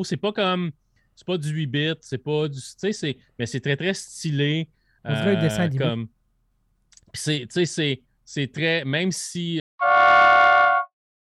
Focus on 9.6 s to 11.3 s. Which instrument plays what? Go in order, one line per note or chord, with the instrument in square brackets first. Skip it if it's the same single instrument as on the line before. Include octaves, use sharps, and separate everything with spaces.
[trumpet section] D5 F5 F#5 C#6